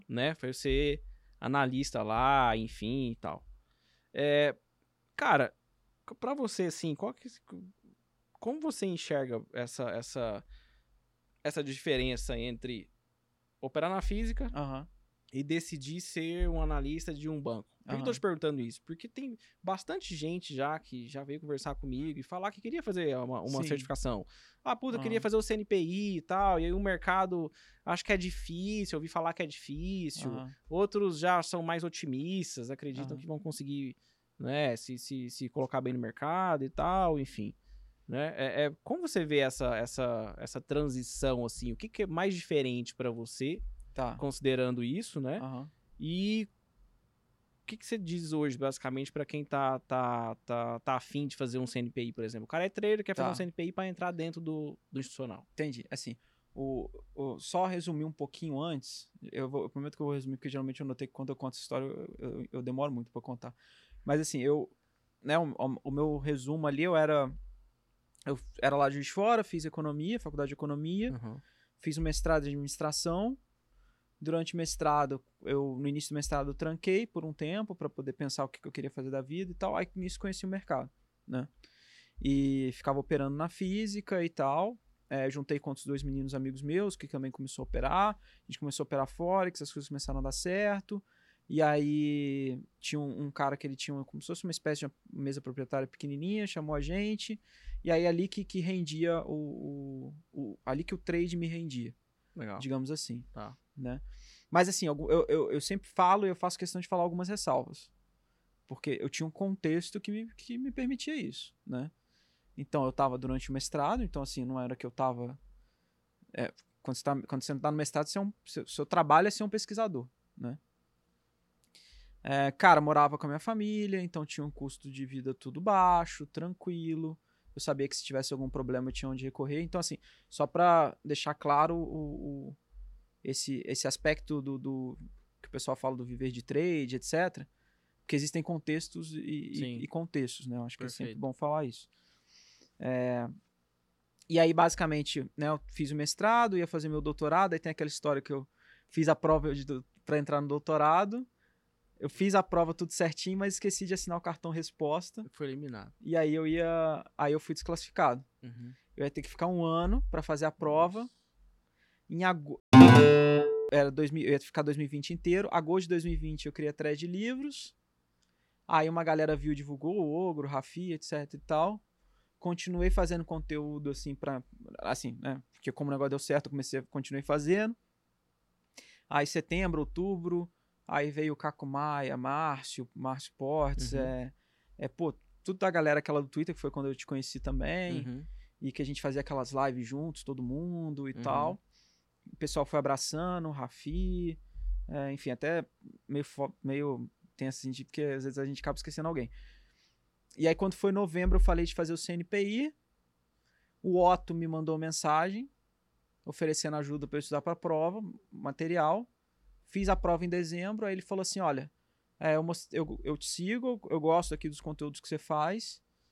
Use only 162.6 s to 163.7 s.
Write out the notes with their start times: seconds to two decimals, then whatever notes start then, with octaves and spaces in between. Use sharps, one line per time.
162.73 C3
162.80 F3
162.88 B2
162.95 D3